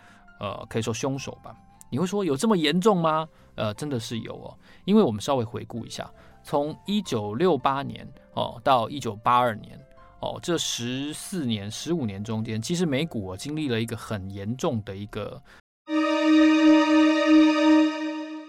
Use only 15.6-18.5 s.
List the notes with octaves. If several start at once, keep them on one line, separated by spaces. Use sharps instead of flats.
D#4 D5 A#5 D#6